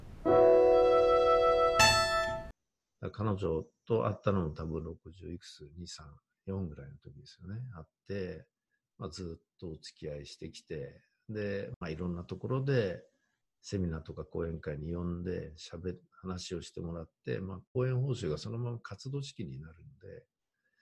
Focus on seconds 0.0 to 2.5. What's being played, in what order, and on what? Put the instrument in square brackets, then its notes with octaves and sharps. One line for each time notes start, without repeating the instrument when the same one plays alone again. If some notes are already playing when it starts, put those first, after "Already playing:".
[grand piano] E4 F#4 [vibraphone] B4 C#5 F#5 [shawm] E5
[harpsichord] A5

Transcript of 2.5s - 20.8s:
彼女と会ったのも多分60いくつ、2、3、4ぐらいの時ですよね。会って、まあ、ずっとお付き合いしてきて、で、まあ、いろんなところで、セミナーとか講演会に呼んで、喋、話をしてもらって、まあ、講演報酬がそのまま活動資金になるんで、